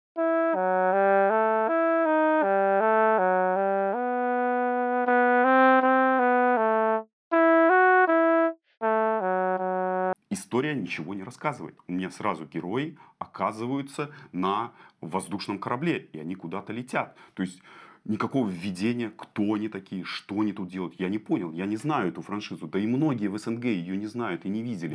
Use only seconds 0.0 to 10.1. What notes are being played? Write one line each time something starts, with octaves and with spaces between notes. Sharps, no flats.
E4
F#3
G3
A3
E4
D#4
G3
A3
F#3
G3
B3
B3
C4
C4
B3
A3
E4
F#4
E4
A3
F#3
F#3